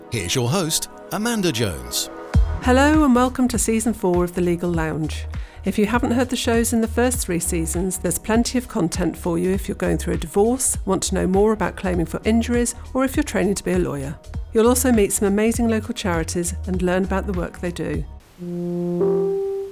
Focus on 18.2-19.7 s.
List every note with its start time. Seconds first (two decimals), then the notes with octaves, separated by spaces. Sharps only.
18.40 F3
19.00 G4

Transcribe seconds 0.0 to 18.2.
Here's your host, Amanda Jones. Hello, and welcome to season four of the Legal Lounge. If you haven't heard the shows in the first three seasons, there's plenty of content for you if you're going through a divorce, want to know more about claiming for injuries, or if you're training to be a lawyer. You'll also meet some amazing local charities and learn about the work they do.